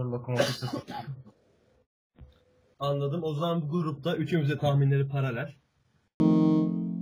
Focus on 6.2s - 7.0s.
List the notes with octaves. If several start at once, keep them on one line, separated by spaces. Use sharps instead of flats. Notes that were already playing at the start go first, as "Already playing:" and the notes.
Already playing: D#3 F3 A3 C4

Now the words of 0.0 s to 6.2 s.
Lokomotiv Anladım. O zaman bu grupta üçümüze tahminleri paralel.